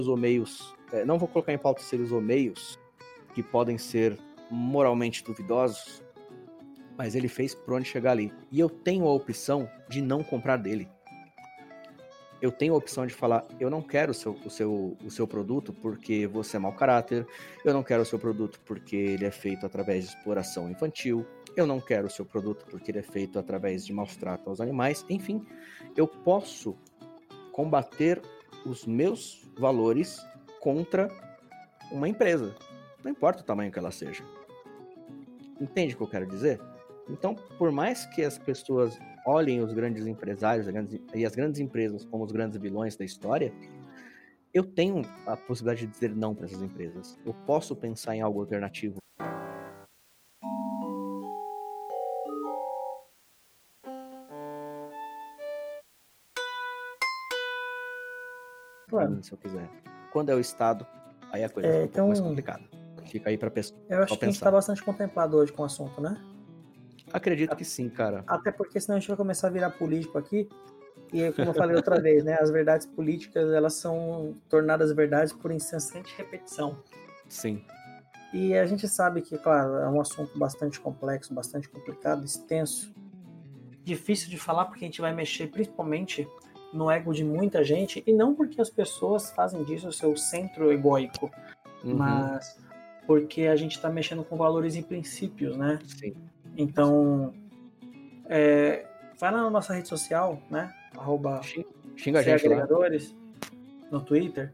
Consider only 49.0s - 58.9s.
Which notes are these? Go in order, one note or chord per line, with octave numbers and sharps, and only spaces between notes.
A1 G2 C#4 E4 G4 B4 C5
G#3 B3 C4 E5 G#5 A#5
G3 D4 B4 B5
G#4 G5 G#5
A#4 C5 C#5 F#5 G5
D4 G#4 A4 D#6
C5 C#5 G5 G#5 A#5
C4
D3
A5
D5
B4
C6
B4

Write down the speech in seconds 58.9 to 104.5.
claro. para mim, se eu quiser. Quando é o Estado, aí a coisa é, então, um mais complicada. Fica aí para pessoa. Eu acho que pensar. a gente está bastante contemplado hoje com o assunto, né? Acredito que sim, cara. Até porque senão a gente vai começar a virar político aqui. E como eu falei outra vez, né, as verdades políticas elas são tornadas verdades por incessante repetição. Sim. E a gente sabe que, claro, é um assunto bastante complexo, bastante complicado, extenso, difícil de falar porque a gente vai mexer principalmente no ego de muita gente e não porque as pessoas fazem disso o seu centro egóico, uhum. mas porque a gente está mexendo com valores e princípios, né? Sim. Então, é, vai lá na nossa rede social, né? Arroba Xinga a gente agregadores, lá. no Twitter.